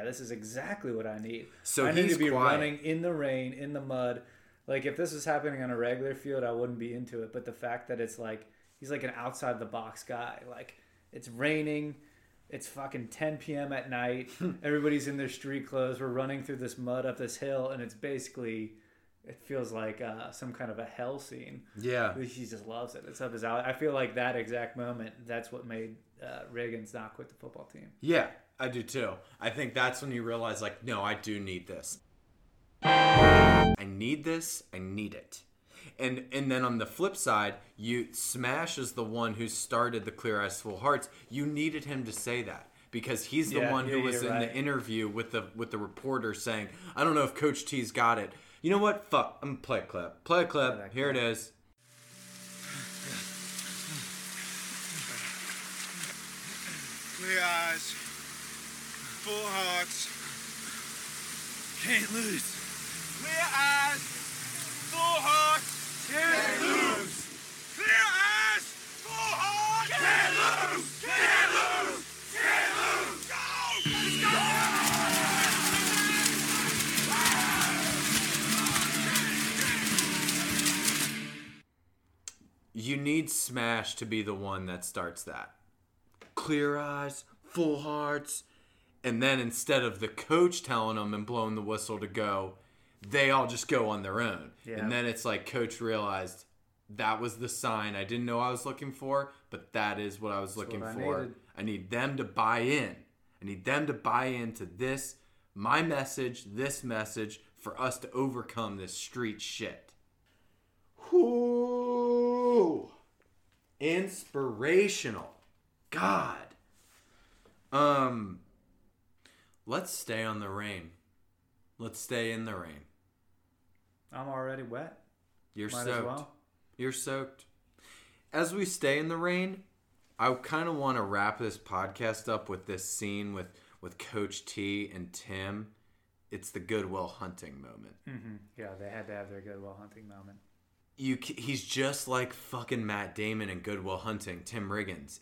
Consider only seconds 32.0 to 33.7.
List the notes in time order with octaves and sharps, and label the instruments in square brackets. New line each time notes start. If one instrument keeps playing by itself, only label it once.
[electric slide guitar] D#3 E4 C5 [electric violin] G5
[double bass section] F1 A3 [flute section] D#4 F#4 A#4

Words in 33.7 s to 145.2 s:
I need this. I need it. And and then on the flip side, you Smash is the one who started the Clear Eyes Full Hearts. You needed him to say that because he's the Yeah, one who was in the interview with the with the reporter saying, "I don't know if Coach T's got it." You know what? Fuck. I'm gonna play a clip. Play a clip. that Here it is. Clear eyes, full hearts. Can't lose. Clear eyes, full hearts. Can't lose. Clear eyes, full hearts. Can't lose. Can't lose. You need Smash to be the one that starts that. Clear eyes, full hearts. And then instead of the coach telling them and blowing the whistle to go, they all just go on their own. Yeah. And then it's like coach realized that was the sign I didn't know I was looking for, but that is what I was looking I for. needed. I need them to buy in. I need them to buy into this, my message, this message, for us to overcome this street shit. Whoo! Inspirational. God. Um, let's stay on the rain. Let's stay in the rain. I'm already wet. You're Might soaked. well. You're soaked. As we stay in the rain, I kind of want to wrap this podcast up with this scene with with Coach T and Tim. It's the Good Will Hunting moment. Mm-hmm. Yeah, they had to have their Good Will Hunting moment. You he's just like fucking Matt Damon in Good Will Hunting, Tim Riggins.